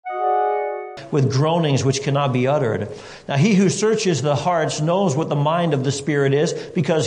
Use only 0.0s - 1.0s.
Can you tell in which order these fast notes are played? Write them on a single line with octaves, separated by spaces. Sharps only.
F#5 D#5 F#4 G#4 D5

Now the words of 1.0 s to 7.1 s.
with groanings which cannot be uttered. Now, He who searches the hearts knows what the mind of the Spirit is, because